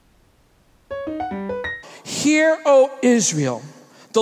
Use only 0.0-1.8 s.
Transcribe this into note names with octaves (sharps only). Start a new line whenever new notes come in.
C#5
D#4
F#5
G3
B4
A#6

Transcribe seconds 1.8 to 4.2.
Hear, O Israel, the